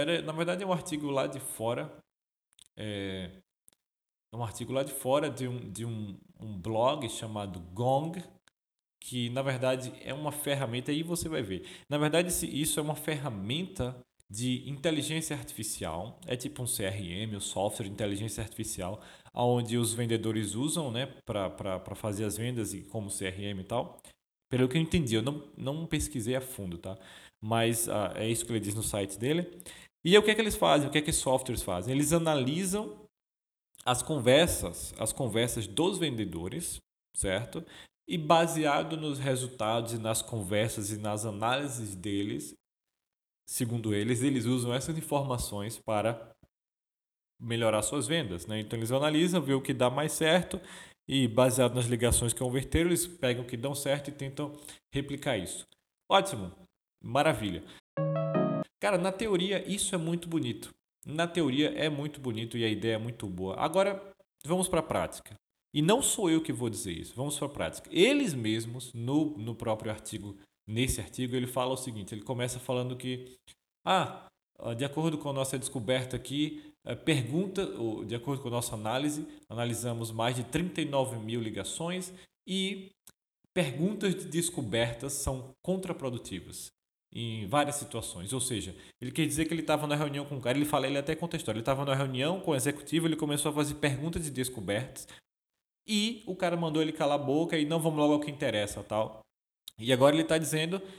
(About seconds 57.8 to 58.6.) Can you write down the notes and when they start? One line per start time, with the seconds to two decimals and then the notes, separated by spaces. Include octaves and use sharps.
57.97 D#3 C#5
58.16 E5
58.34 F#3 A3 C#4 E4 D#5